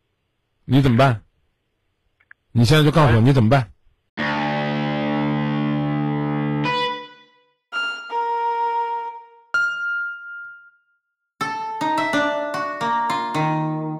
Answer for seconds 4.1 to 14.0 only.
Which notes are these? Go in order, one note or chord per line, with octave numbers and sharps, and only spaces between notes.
D2
B4
F6
A#4
F6
A4
D#4
E5
D4
F#4
A#3
F4
D#3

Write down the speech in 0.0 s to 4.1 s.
你怎么办？你现在就告诉我你怎么办？